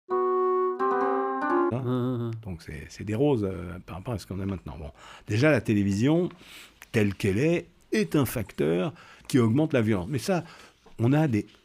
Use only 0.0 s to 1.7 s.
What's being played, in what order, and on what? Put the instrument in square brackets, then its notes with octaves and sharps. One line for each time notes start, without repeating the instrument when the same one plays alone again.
[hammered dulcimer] B3 [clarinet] F#4
[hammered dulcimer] C4 [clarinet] G4
[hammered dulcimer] B3
C4
D4
[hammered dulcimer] C#4 [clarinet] F4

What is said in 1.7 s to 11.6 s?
Hein. Hum, hum. Donc c'est des roses euh, par rapport à ce qu'on a maintenant. Bon, déjà la télévision telle qu'elle est est un facteur qui augmente la violence. Mais ça, on a des,